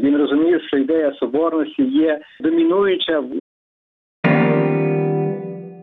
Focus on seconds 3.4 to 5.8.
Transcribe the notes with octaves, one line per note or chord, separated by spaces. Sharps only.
D#3 F3 G3 A#3 B3 C#4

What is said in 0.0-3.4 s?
Він розумів, що ідея соборності є домінуюча